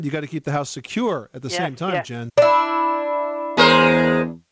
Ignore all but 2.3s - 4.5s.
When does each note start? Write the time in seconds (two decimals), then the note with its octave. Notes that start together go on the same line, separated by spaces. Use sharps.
2.38 D4 E4
3.57 E2 G#3 A#4 C5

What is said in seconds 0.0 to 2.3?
You got to keep the house secure at the Yeah, same time, yeah. Jen.